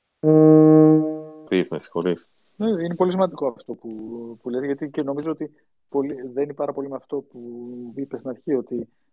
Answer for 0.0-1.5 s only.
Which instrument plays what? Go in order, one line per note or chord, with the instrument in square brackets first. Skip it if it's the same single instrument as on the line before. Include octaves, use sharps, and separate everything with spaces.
[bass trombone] D#3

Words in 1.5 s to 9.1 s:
πεις, με συγχωρείς. Ναι, είναι πολύ σημαντικό αυτό που, που λέτε, γιατί και νομίζω ότι πολύ, δεν είναι πάρα πολύ με αυτό που είπες στην αρχή, ότι